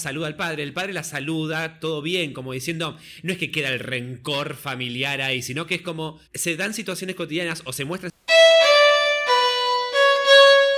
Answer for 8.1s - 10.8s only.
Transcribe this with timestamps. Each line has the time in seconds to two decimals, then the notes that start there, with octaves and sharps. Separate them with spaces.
8.28 E5
8.62 D5
9.27 B4
9.93 C#5
10.25 C#5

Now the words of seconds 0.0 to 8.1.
saluda al padre, el padre la saluda, todo bien, como diciendo, no es que queda el rencor familiar ahí, sino que es como, se dan situaciones cotidianas o se muestran